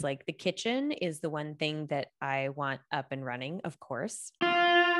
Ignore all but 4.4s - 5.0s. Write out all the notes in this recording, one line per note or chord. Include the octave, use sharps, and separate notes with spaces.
F4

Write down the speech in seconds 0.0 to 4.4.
Like the kitchen is the one thing that I want up and running, of course.